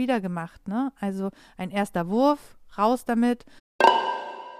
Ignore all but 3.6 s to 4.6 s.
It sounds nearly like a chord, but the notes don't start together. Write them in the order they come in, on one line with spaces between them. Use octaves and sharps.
C5 A#5 B5